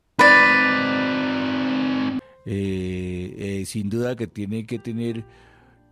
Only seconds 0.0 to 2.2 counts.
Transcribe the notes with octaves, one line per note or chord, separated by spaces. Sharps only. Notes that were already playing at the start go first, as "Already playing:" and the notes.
C4 D#4 B4 D5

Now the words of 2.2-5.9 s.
Eh, eh, sin duda que tiene que tener